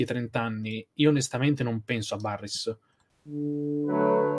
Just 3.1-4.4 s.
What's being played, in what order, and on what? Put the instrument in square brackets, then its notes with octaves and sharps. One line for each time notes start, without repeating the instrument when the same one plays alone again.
[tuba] D3
[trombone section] F#3 A3 B4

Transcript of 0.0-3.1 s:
e i 30 anni, io onestamente non penso a Barris,